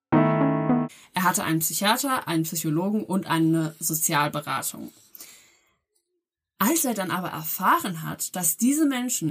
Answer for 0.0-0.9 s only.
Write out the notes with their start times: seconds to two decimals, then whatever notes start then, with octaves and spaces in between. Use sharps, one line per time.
0.12 D#3 A3 B3 D#4 E4
0.41 C#4
0.69 B3